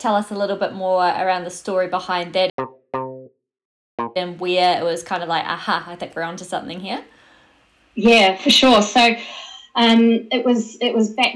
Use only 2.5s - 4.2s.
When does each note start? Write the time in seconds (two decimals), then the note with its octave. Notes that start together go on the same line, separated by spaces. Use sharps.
2.58 C3
2.94 C3
3.99 A#2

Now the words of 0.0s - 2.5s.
tell us a little bit more around the story behind that